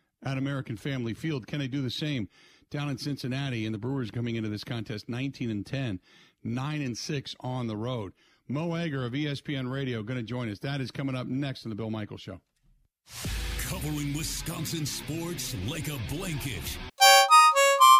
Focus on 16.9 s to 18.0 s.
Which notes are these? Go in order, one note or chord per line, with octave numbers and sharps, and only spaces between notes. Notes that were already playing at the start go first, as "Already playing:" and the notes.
C#5 G5
A#5 D#6
C#5
C6 D6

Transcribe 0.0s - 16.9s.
at American Family Field. Can they do the same down in Cincinnati? And the Brewers coming into this contest 19 and 10, 9 and 6 on the road. Mo Egger of ESPN Radio going to join us. That is coming up next on the Bill Michaels Show. Covering Wisconsin sports like a blanket.